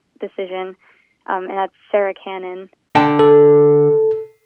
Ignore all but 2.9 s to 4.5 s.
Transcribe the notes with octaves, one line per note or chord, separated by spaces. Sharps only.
D3 G5 A5
A4